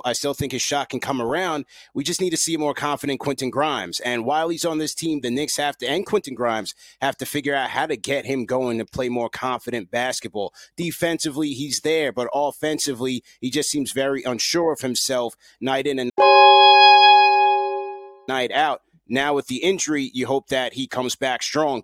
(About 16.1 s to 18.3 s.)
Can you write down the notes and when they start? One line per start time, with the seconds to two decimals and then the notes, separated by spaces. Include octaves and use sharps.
16.18 G4 C#5 G#5 C6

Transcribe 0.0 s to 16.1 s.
I still think his shot can come around. We just need to see a more confident Quentin Grimes. And while he's on this team, the Knicks have to and Quentin Grimes have to figure out how to get him going to play more confident basketball. Defensively, he's there, but offensively, he just seems very unsure of himself night in and